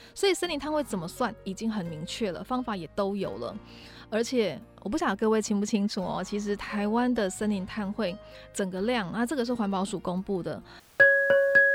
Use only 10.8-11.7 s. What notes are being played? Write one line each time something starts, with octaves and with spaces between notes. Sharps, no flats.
C#5 G#6
C#5
G#6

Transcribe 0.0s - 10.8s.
所以森林碳汇怎么算已经很明确了，方法也都有了。而且我不晓得各位清不清楚哦，其实台湾的森林碳汇整个量，那这个是环保署公布的